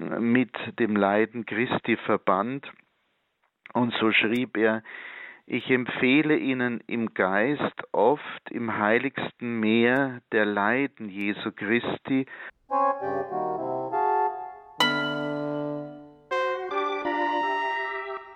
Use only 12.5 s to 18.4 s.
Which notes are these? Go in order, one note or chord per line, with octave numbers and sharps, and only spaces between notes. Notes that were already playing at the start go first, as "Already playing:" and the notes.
C4 C#4 C5 C#5 G#5
G2 C#3 G4 D5 G5
D#3 G3 A#3 F#4
C3 C4 E4
F#4 G#4 F5 A5
D3 B3 E5 B5 F6
F#4 C5
D4 G4 D6
D4 F4 A#5 B5
G4 E5